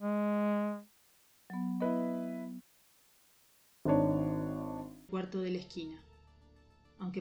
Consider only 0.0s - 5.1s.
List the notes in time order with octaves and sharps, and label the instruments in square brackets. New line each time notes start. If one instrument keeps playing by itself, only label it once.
[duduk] G#3
[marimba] F#3 B3
[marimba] B3 [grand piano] E4 B4 D#5
[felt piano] G#1 D#3 D4 C#5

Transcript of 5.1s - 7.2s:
cuarto de la esquina. Aunque